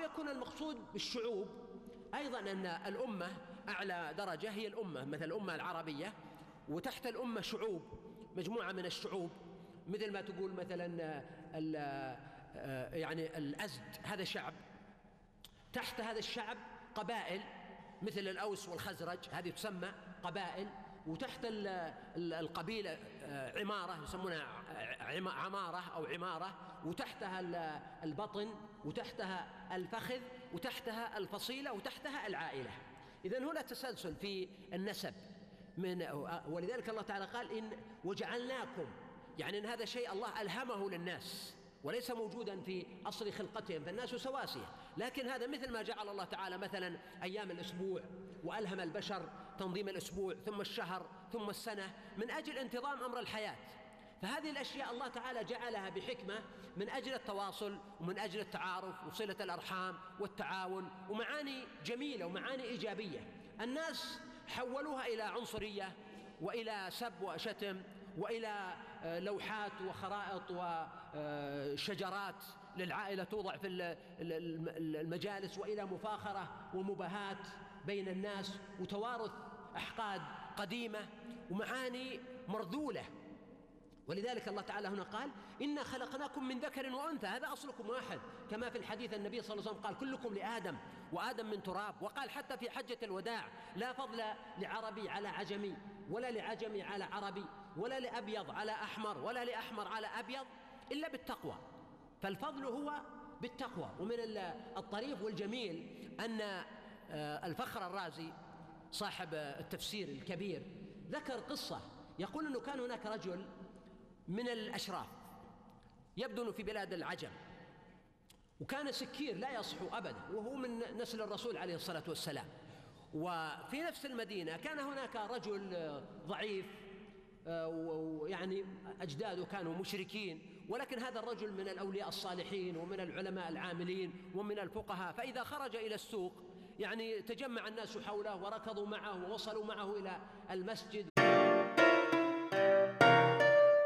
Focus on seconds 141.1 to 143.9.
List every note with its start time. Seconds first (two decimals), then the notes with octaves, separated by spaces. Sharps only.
141.17 F#3 G3 A3 A#3 D4 F4
141.77 E4 F4 A#4 C5 C#5 E5
142.12 E4
142.52 B2 G3
143.01 C3 E3 A#4 C#5 F5 A#5
143.40 D5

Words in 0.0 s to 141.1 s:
يكون المقصود بالشعوب أيضا أن الأمة أعلى درجة هي الأمة مثل الأمة العربية وتحت الأمة شعوب مجموعة من الشعوب مثل ما تقول مثلا يعني الأزد هذا شعب. تحت هذا الشعب قبائل مثل الأوس والخزرج هذه تسمى قبائل. وتحت القبيلة آه، عمارة يسمونها عمارة أو عمارة وتحتها البطن وتحتها الفخذ وتحتها الفصيلة وتحتها العائلة. إذا هنا تسلسل في النسب من ولذلك الله تعالى قال إن وجعلناكم يعني إن هذا شيء الله ألهمه للناس. وليس موجودا في أصل خلقتهم فالناس سواسية. لكن هذا مثل ما جعل الله تعالى مثلا أيام الأسبوع وألهم البشر تنظيم الأسبوع ثم الشهر ثم السنة من أجل انتظام أمر الحياة. فهذه الأشياء الله تعالى جعلها بحكمة من أجل التواصل ومن أجل التعارف وصلة الأرحام والتعاون ومعاني جميلة ومعاني إيجابية. الناس حولوها إلى عنصرية وإلى سب وشتم وإلى آه، لوحات وخرائط وشجرات للعائلة توضع في المجالس وإلى مفاخرة ومباهاه بين الناس وتوارث أحقاد قديمة ومعاني مرذولة. ولذلك الله تعالى هنا قال إنا خلقناكم من ذكر وأنثى. هذا أصلكم واحد. كما في الحديث النبي صلى الله عليه وسلم قال كلكم لآدم وآدم من تراب. وقال حتى في حجة الوداع لا فضل لعربي على عجمي ولا لعجمي على عربي. ولا لأبيض على أحمر ولا لأحمر على أبيض إلا بالتقوى. فالفضل هو بالتقوى. ومن الطريف والجميل أن آه، الفخر الرازي صاحب التفسير الكبير ذكر قصة. يقول أنه كان هناك رجل من الأشراف يبدو في بلاد العجم وكان سكير لا يصحو أبدا وهو من نسل الرسول عليه الصلاة والسلام. وفي نفس المدينة كان هناك رجل ضعيف آه، ويعني أجداده كانوا مشركين. ولكن هذا الرجل من الأولياء الصالحين ومن العلماء العاملين ومن الفقهاء فإذا خرج إلى السوق يعني تجمع الناس حوله وركضوا معه ووصلوا معه إلى المسجد